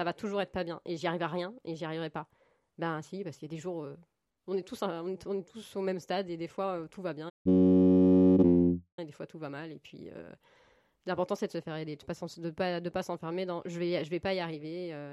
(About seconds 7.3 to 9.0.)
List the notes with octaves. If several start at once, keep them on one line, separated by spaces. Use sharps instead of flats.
F#2
F#2
F2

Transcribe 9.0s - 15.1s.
et des fois tout va mal et puis. L'important c'est de se faire aider, de pas pas s'enfermer dans je vais je vais pas y arriver